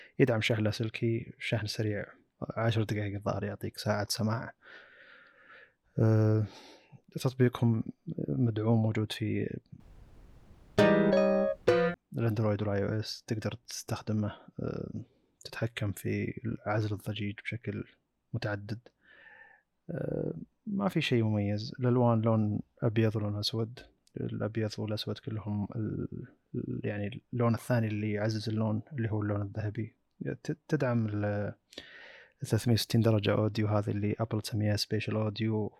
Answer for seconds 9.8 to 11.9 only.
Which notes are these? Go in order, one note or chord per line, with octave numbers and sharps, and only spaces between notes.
E3 G3 G#3 D#4
C#5 D#5
F3 B4